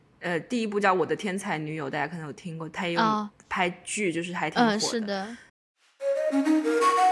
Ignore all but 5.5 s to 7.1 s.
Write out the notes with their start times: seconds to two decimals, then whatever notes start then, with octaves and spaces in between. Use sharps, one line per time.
6.01 C#5
6.15 D#5
6.32 C#4
6.45 D#4
6.64 A#4
6.81 C#6
6.97 F#5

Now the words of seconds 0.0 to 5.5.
呃，第一部叫《我的天才女友》，大家可能有听过，她也有拍剧，就是还挺火的。是的，